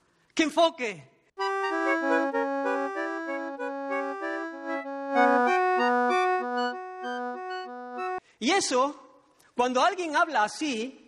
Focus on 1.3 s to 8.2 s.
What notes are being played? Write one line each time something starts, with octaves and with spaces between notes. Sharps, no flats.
G4 B5
A#5
E4
C#5
C#4
B4
C#4 A#4
G4 B4
E4 D5
C#4 C#5
C#4 B4
G4 C#5
E4 D5
C#4
E5
C#4
B3 F#5
F#4 G5
B3 A#5
F#4 D6
B3
F#6
F#4
B3 G6
F#4
F#6
B3
F#4 E6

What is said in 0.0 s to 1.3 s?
¡Qué enfoque!